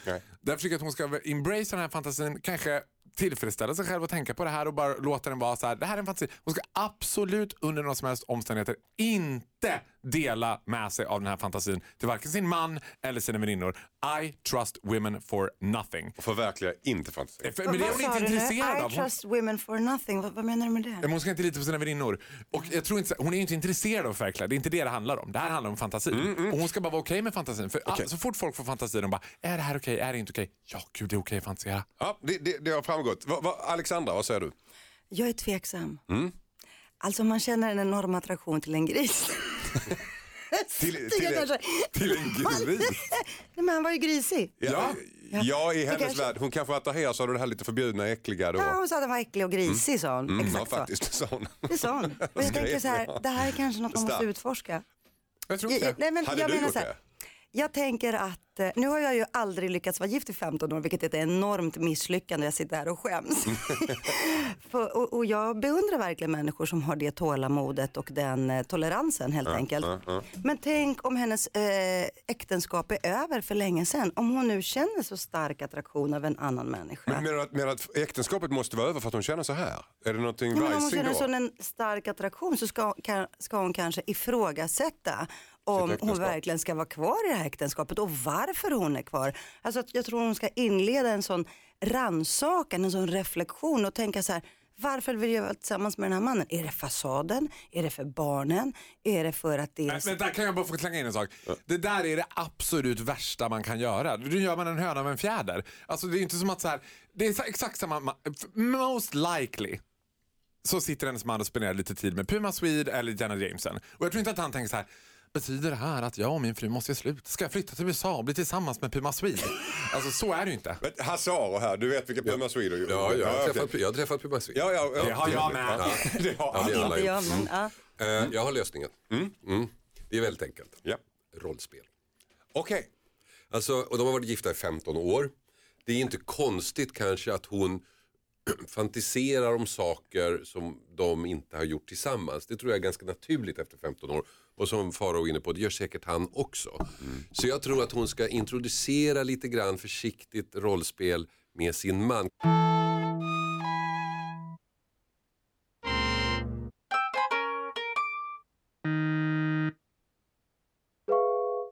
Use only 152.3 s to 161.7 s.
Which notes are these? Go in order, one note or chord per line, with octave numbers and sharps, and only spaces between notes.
E3 A4
D#6
G#5 B5
C#2 A#2 C4 A#4 C6
G5 E6
C5 G#5 B5
C#4 A#4
A#4
D6
D#3
G#4 B4 E5 F5 C#6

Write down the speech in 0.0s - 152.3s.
Nej. Därför tycker jag att hon ska embrace den här fantasin, kanske tillfredsställa sig själv och tänka på det här och bara låta den vara så här. Det här är en fantasi. Hon ska absolut under några som helst omständigheter inte dela med sig av den här fantasin till varken sin man eller sina väninnor. I trust women for nothing. Och förverkliga inte fantasin. För, men det är hon inte intresserad I av. Hon, trust women for nothing. Vad, vad menar du med det? men hon ska inte lita på sina väninnor. Och jag tror inte, hon är ju inte intresserad av att förverkliga. Det är inte det det handlar om. Det här handlar om fantasi. Och hon ska bara vara okej med fantasin. För all, så fort folk får fantasi, de bara, är det här okej? Är det inte okej? Ja, gud det är okej att fantisera. Ja, det, det, det har framgått. Va, va, Alexandra, vad säger du? Jag är tveksam. Mm. Alltså man känner en enorm attraktion till en gris. Till, till, kanske- Till en gris? Nej, men han var ju grisig. ja, ja, i hennes kanske- värld. Hon kanske attraheras av det här lite förbjudna, äckliga då. Ja, hon sa att han var äcklig och grisig sa hon. Mm, ja, Exakt så. faktiskt, sa hon. Det sa hon. Och jag tänker så här, det här är kanske något man måste utforska. Jag tror inte jag, nej, men Hade jag du menar gjort så här, det? Jag tänker att, eh, nu har jag ju aldrig lyckats vara gift i 15 år vilket är ett enormt misslyckande. Jag sitter här och skäms. För, och, och jag beundrar verkligen människor som har det tålamodet och den eh, toleransen helt enkelt. Men tänk om hennes eh, äktenskap är över för länge sedan. Om hon nu känner så stark attraktion av en annan människa. Men menar att, menar att äktenskapet måste vara över för att hon känner så här? Är det någonting Nej, men om hon känner sån en stark attraktion så ska, kan, ska hon kanske ifrågasätta om hon verkligen ska vara kvar i det här äktenskapet och varför varför hon är kvar. Alltså att jag tror hon ska inleda en sån rannsakan, en sån reflektion och tänka så här, varför vill jag vara tillsammans med den här mannen? Är det fasaden? Är det för barnen? Är det för att det är... Men där kan jag bara få slänga in en sak. Det där är det absolut värsta man kan göra. Nu gör man en höna av en fjäder. Alltså det är inte som att så här, det är exakt samma, most likely så sitter hennes man och spenderar lite tid med Puma Swede eller Jenna Jameson. Och jag tror inte att han tänker så här, betyder det här att jag och min fru måste göra slut? Ska jag flytta till USA och bli tillsammans med Puma Swede? alltså så är det ju inte. Men Hasse Aro här, du vet vilka Puma Swede du Ja, jag har okej. träffat, jag har träffat Puma Swede. Ja, ja, ja. Det har jag med. Ja, det har Ja, alla. gjort. jag, men, ja. Eh, jag har lösningen. Mm. Det är väldigt enkelt. Ja. Rollspel. Okej. Alltså, och de har varit gifta i 15 år. Det är inte konstigt kanske att hon fantiserar om saker som de inte har gjort tillsammans. Det tror jag är ganska naturligt efter 15 år. Och som Farao är inne på, det gör säkert han också. Så jag tror att hon ska introducera lite grann försiktigt rollspel med sin man.